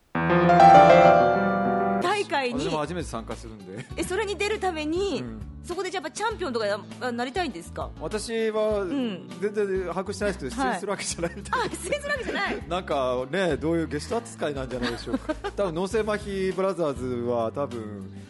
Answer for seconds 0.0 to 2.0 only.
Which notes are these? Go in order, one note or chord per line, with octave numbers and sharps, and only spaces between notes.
E2
F3
F3 F5
E2 E5 G5
G5
D3 D5 F5
F3 C5 E5
B2 D5 F5
B2
G3
G3
B2
G3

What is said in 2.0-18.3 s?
大会に？私も初めて参加するんで。えそれに出るために、うん。そこでやっぱチャンピオンとかなりたいんですか？私はん。全然把握してないですけど出演するわけじゃないみたいあ出演するわけじゃない。なんかね、どういうゲスト扱いなんじゃないでしょうか。多分脳性麻痺ブラザーズは多分